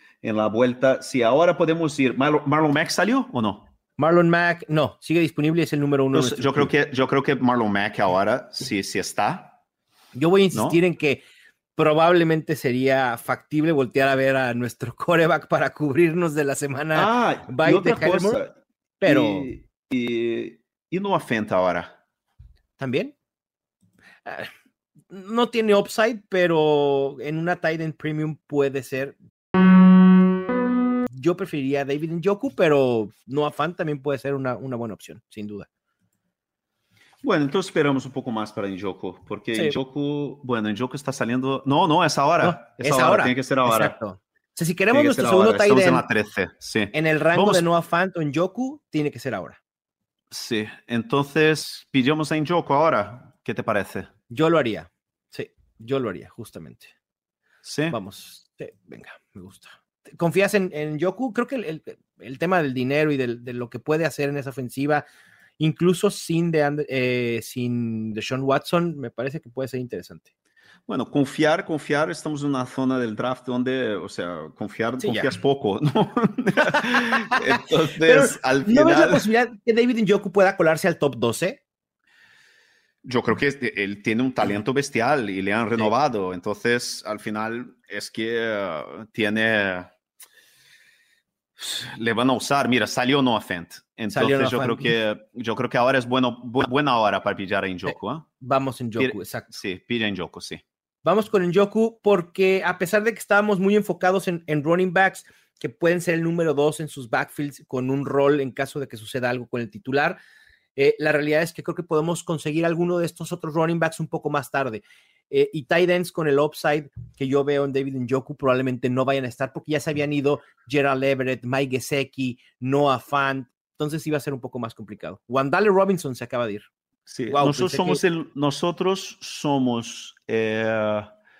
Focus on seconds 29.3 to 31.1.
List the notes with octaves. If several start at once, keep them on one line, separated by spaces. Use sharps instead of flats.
F#3
B3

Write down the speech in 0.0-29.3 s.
en la vuelta. Sí, ahora podemos ir. Marlon, Marlon Mack salió o no? Marlon Mack, no, sigue disponible, es el número uno. Entonces, yo, creo que, yo creo que Marlon Mack ahora sí, sí está. Yo voy a insistir en que probablemente sería factible voltear a ver a nuestro coreback para cubrirnos de la semana, Ah, y otra cosa. pero Y, y, y Noah Fent ahora. también ah, no tiene upside, pero en una tight end premium puede ser.